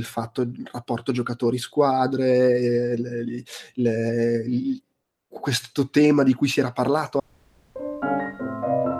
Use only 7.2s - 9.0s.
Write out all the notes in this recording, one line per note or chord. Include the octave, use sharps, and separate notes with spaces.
D4 C5
D3 G3 C#4 F5 F6
A#6
A2 C4
C3 B4 D5 D#5 F5
F2 F4 E6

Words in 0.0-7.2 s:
fatto del rapporto giocatori-squadre, le, le, le, questo tema di cui si era parlato